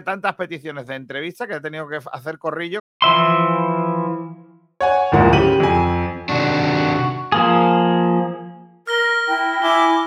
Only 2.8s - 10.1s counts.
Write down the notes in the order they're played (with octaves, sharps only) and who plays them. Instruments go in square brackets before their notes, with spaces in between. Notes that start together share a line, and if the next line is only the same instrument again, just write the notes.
[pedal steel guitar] E3 F3 E5 C6
[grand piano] C#5 F#5 G#5
D1 D2 G#2 F3 A#3 F#5
C#3 G4 D#7 F#7
F2 G#5
[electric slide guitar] C3 D#3 D4 [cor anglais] F#4
[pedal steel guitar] F3 A#3 G#4
[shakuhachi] A#4 [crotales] F6 A#6 G7
[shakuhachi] E4 [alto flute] G5
[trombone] E4 [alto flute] G#5 [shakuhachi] D6 [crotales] G7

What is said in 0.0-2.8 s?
tantas peticiones de entrevista que ha tenido que hacer corrillo